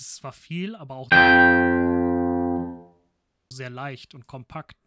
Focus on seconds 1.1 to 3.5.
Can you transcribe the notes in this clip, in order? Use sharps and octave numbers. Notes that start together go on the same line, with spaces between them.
F2 G5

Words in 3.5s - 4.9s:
sehr leicht und kompakt,